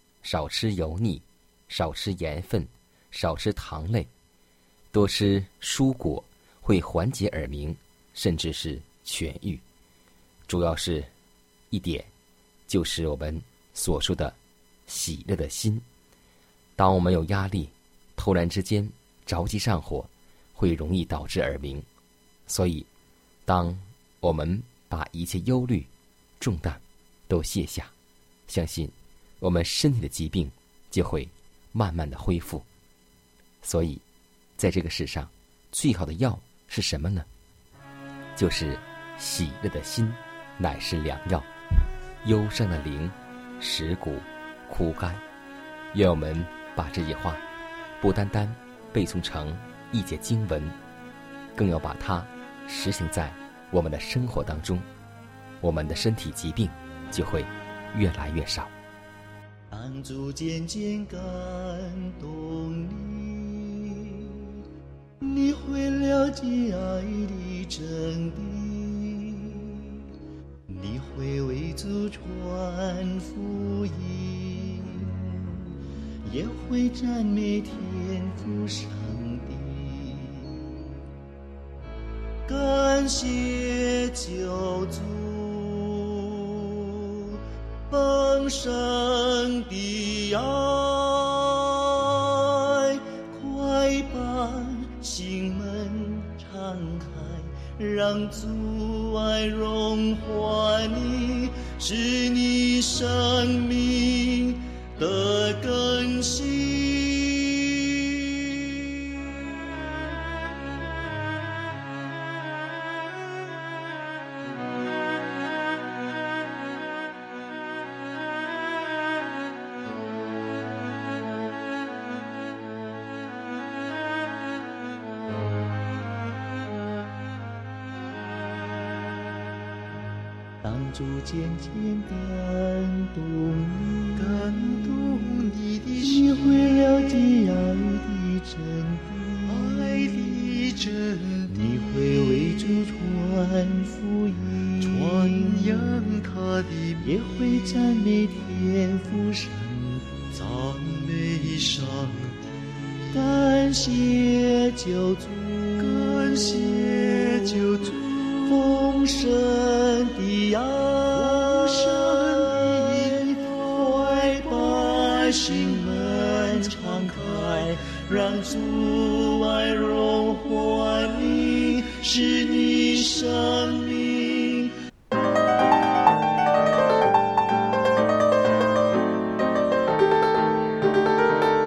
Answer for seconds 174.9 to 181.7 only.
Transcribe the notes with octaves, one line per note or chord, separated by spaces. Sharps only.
A2 G3 C4 D#4 C5
D5
D#5
F#5
A2 G3 C4 D#4 G5
A5
G5
F#5
D#3 A3 D4 A5
G5
F#5
D5
D#3 A3 D4 D#5
D#5
D5
C5
A4
A2 G3 D4 G5
A5
A5
A2 G3 D4 G5
C5
C5
A2 A3 D#4 D5
D#5
D5
C5
A2 A3 D#4 C5
C5
D5
F#3 A3 C4 D#4
F#3 A3 C4 D#4 D#5
D5
C5
D#3 A3 D#4 A4
G4
A4
A4
D#3 A3 D#4 A4
D3 A3 D#4 G4
G4
A4
A#4
D3 A3 D#4
A4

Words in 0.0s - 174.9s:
少吃油腻，少吃盐分，少吃糖类。多吃蔬果会缓解耳鸣，甚至是痊愈。主要是一点，就是我们所说的喜乐的心。当我们有压力，突然之间着急上火，会容易导致耳鸣。所以，当我们把一切忧虑、重担都卸下，相信我们身体的疾病就会慢慢的恢复。所以。在这个世上，最好的药是什么呢？就是喜乐的心，乃是良药。忧伤的灵，蚀骨枯干。愿我们把这句话，不单单背诵成一节经文，更要把它实行在我们的生活当中，我们的身体疾病就会越来越少。当主渐渐感动你。你会了解爱的真谛，你会为祖传福音，也会赞美天父上帝。感谢救主丰盛的爱，让阻碍融化你，使你生命主渐渐感动你，感动你的心，你会了解爱的真，爱的真，你会为主传福音，传扬他的，也会赞美天父上，赞美上帝，感谢救主，心门敞开，让阻碍融化你，使你生命